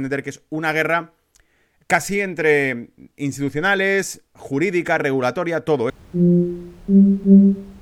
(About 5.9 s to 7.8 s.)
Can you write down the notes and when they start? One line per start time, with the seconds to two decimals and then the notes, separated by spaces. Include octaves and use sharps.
6.14 F3
6.88 G3
7.25 G3